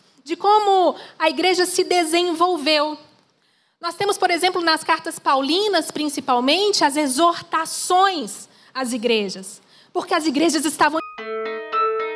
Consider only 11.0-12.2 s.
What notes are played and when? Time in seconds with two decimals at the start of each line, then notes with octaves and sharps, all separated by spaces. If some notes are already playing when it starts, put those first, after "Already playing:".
Already playing: D#6
11.18 A3
11.45 D#4
11.72 A3 E6
12.00 D#4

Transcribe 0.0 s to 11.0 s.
de como a igreja se desenvolveu. Nós temos, por exemplo, nas cartas paulinas, principalmente, as exortações às igrejas, porque as igrejas estavam